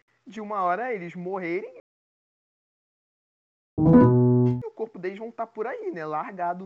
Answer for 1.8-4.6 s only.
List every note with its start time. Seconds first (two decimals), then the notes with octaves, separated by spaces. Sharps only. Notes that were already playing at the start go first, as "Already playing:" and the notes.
3.78 D#3
3.85 E3
3.93 B3
4.01 B2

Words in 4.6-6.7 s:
e o corpo deles vão estar por aí, né, largado